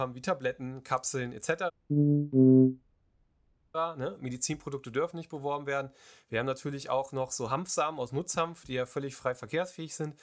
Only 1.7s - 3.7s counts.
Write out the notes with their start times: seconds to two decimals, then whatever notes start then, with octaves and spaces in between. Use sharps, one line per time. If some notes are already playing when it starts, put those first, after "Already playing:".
1.91 D3
2.33 C3